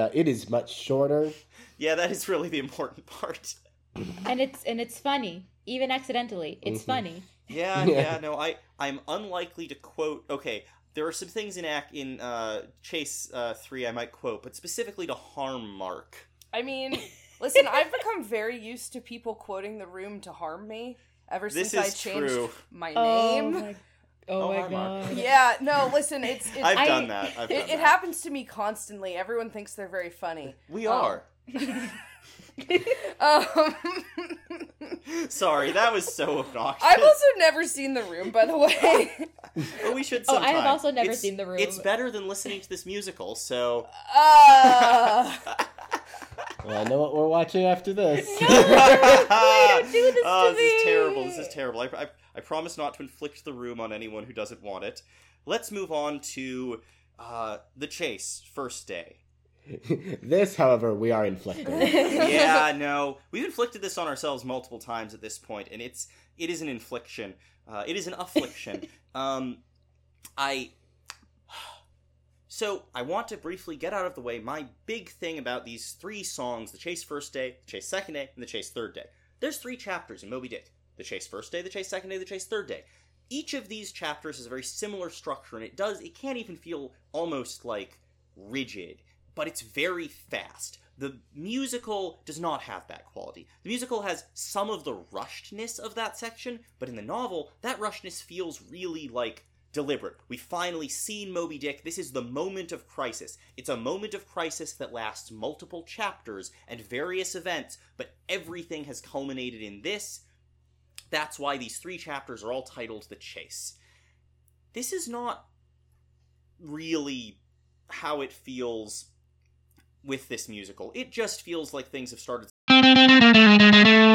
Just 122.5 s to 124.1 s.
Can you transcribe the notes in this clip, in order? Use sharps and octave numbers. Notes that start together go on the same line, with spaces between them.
C4
C4
C4
C4
A#3
A3
G#3
G#3
G#3
A3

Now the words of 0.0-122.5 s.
out. It is much shorter. Yeah, that is really the important part. and it's and it's funny, even accidentally. It's Mhm. funny. Yeah, Yeah. yeah, no, I I'm unlikely to quote. Okay, there are some things in act in uh, Chase uh, three I might quote, but specifically to harm Mark. I mean, listen, I've become very used to people quoting the room to harm me ever This since I changed true. my Oh name. my, oh Oh, my hi, Mark. god. Yeah, no, listen, it's, it's I've I- done that. I've done it, it that. happens to me constantly. Everyone thinks they're very funny. We Oh. are. Um, Sorry, that was so obnoxious. I've also never seen the room, by the way. Oh, we should. Oh, I have also never It's- seen The Room. It's better than listening to this musical. So Uh, Well, I know what we're watching after this. No, do this oh, to this is terrible. This is terrible. I, I, I promise not to inflict the room on anyone who doesn't want it. Let's move on to uh, the chase. First day. this, however, we are inflicting. yeah, no, we've inflicted this on ourselves multiple times at this point, and it's it is an infliction. Uh, it is an affliction. um, I. So I want to briefly get out of the way my big thing about these three songs: the chase first day, the chase second day, and the chase third day. There's three chapters in Moby Dick: the chase first day, the chase second day, the chase third day. Each of these chapters has a very similar structure, and it does it can't even feel almost like rigid, but it's very fast. The musical does not have that quality. The musical has some of the rushedness of that section, but in the novel, that rushedness feels really like deliberate. We've finally seen Moby Dick. This is the moment of crisis. It's a moment of crisis that lasts multiple chapters and various events, but everything has culminated in this. That's why these three chapters are all titled The Chase. This is not really how it feels with this musical. It just feels like things have started